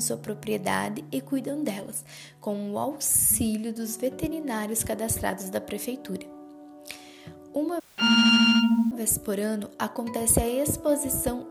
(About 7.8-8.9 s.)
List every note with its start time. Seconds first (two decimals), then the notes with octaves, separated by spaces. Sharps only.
8.01 A3 A#3 F6